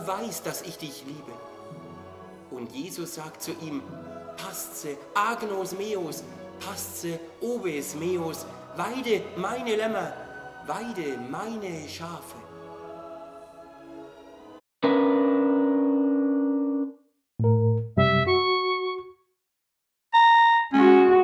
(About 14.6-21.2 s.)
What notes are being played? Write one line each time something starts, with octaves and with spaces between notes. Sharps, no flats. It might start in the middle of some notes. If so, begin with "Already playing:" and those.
C#4 D4 A#4 B4
A2 A#4
F#2 C3 G3 E5
F#4 C#6
A#5
G#3 C#4 F#4